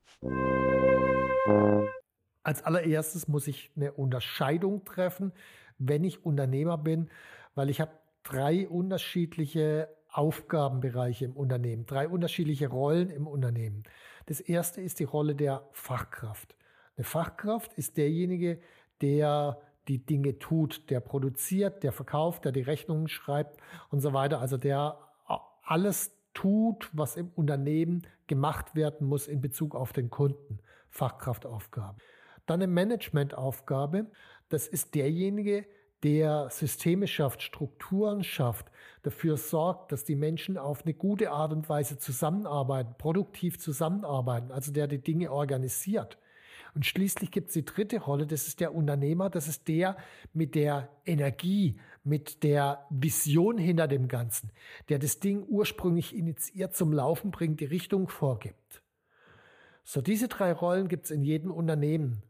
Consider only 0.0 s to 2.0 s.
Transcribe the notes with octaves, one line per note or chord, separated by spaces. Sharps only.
C2 C5
G#2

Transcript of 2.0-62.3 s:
Als allererstes muss ich eine Unterscheidung treffen, wenn ich Unternehmer bin, weil ich habe drei unterschiedliche Aufgabenbereiche im Unternehmen, drei unterschiedliche Rollen im Unternehmen. Das erste ist die Rolle der Fachkraft. Eine Fachkraft ist derjenige, der die Dinge tut, der produziert, der verkauft, der die Rechnungen schreibt und so weiter. Also der alles tut, was im Unternehmen gemacht werden muss in Bezug auf den Kunden. Fachkraftaufgabe. Dann eine Managementaufgabe. Das ist derjenige, der Systeme schafft, Strukturen schafft, dafür sorgt, dass die Menschen auf eine gute Art und Weise zusammenarbeiten, produktiv zusammenarbeiten, also der die Dinge organisiert. Und schließlich gibt es die dritte Rolle, das ist der Unternehmer, das ist der mit der Energie, mit der Vision hinter dem Ganzen, der das Ding ursprünglich initiiert zum Laufen bringt, die Richtung vorgibt. So, diese drei Rollen gibt es in jedem Unternehmen.